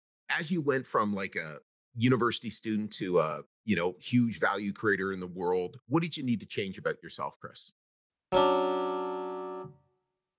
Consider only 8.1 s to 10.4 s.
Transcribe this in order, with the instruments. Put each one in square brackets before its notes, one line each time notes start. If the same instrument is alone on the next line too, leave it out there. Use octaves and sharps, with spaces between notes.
[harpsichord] F#3 C#4 D4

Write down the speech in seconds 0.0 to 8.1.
as you went from like a university student to a you know huge value creator in the world what did you need to change about yourself chris?